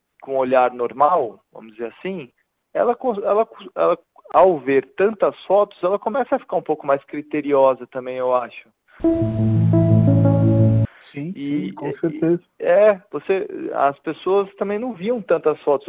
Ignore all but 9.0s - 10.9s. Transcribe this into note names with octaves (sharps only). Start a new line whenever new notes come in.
E4
A2
A2
E3
E4
A2
C#4
C#4
A2
A2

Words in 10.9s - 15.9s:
Sim, e, sim com certeza. E, é, você, as pessoas também não viam tantas fotos.